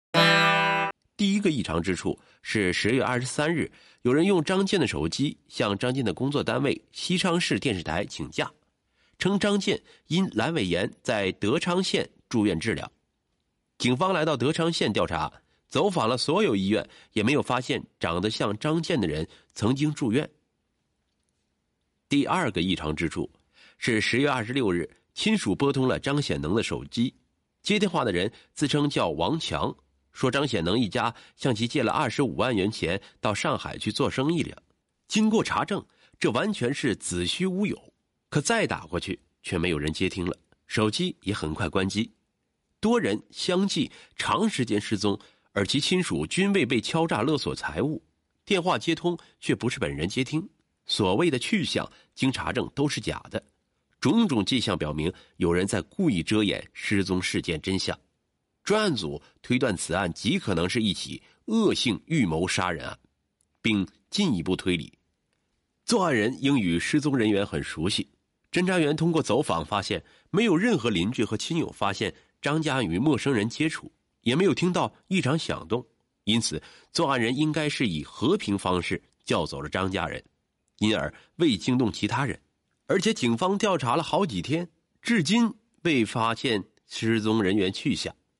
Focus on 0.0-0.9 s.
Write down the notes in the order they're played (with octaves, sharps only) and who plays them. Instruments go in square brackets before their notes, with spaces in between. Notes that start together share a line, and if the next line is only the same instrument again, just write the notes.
[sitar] E3 G3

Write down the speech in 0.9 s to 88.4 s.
第一个异常之处是十月二十三日，有人用张健的手机向张健的工作单位西昌市电视台请假，称张健因阑尾炎在德昌县住院治疗。警方来到德昌县调查，走访了所有医院，也没有发现长得像张健的人曾经住院。第二个异常之处是十月二十六日，亲属拨通了张显能的手机，接电话的人自称叫王强。说张显能一家向其借了二十五万元钱到上海去做生意了，经过查证，这完全是子虚乌有。可再打过去，却没有人接听了，手机也很快关机。多人相继长时间失踪，而其亲属均未被敲诈勒索财物，电话接通却不是本人接听，所谓的去向经查证都是假的，种种迹象表明有人在故意遮掩失踪事件真相。专案组推断此案极可能是一起恶性预谋杀人案，并进一步推理，作案人应与失踪人员很熟悉。侦查员通过走访发现，没有任何邻居和亲友发现张家与陌生人接触，也没有听到异常响动，因此作案人应该是以和平方式叫走了张家人，因而未惊动其他人。而且警方调查了好几天，至今未发现失踪人员去向。